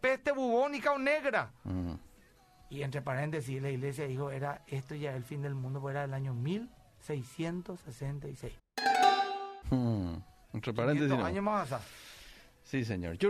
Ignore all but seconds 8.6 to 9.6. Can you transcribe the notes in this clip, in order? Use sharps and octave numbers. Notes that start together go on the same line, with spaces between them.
G#5
G5
F#5
G4 G5